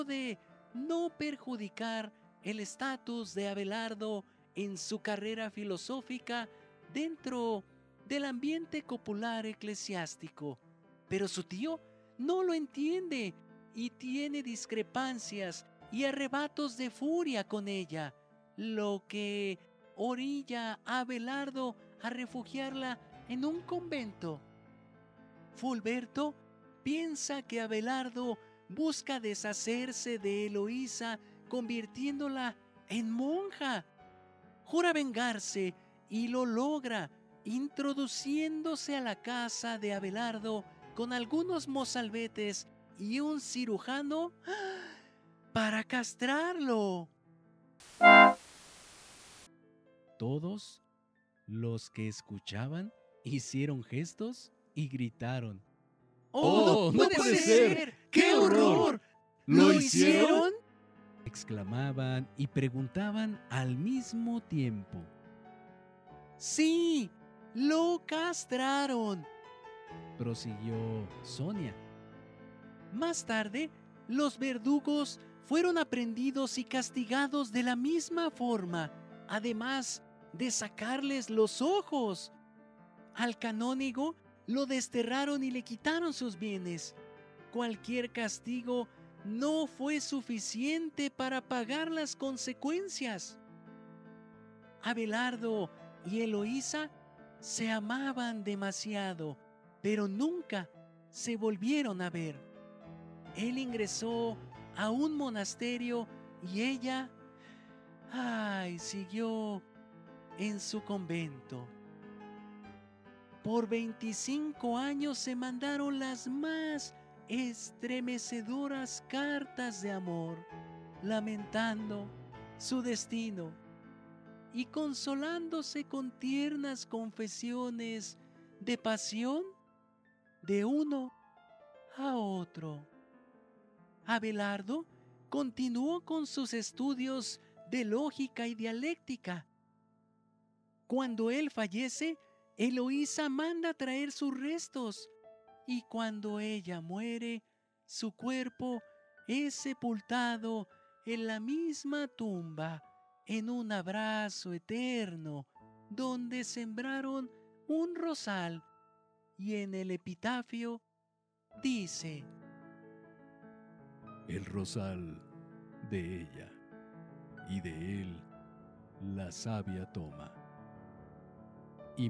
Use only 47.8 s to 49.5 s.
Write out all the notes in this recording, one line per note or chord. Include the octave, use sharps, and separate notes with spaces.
G#3 C4 E4 F5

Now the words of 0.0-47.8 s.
de no perjudicar el estatus de Abelardo en su carrera filosófica dentro del ambiente copular eclesiástico. Pero su tío no lo entiende y tiene discrepancias y arrebatos de furia con ella, lo que orilla a Abelardo a refugiarla en un convento. Fulberto piensa que Abelardo busca deshacerse de Eloísa convirtiéndola en monja. Jura vengarse y lo logra introduciéndose a la casa de Abelardo con algunos mozalbetes y un cirujano para castrarlo.